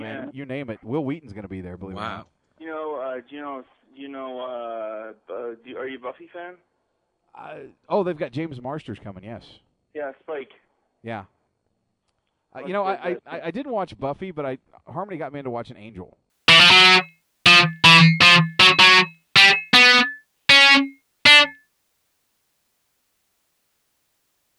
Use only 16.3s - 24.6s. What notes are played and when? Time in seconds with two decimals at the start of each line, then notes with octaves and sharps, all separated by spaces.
16.49 E3
16.60 F3
16.71 F#3
17.46 F3
17.85 E3
18.22 F3
18.60 F#3
18.79 F#3
19.37 G3
19.74 B3
20.50 C#4
21.26 D4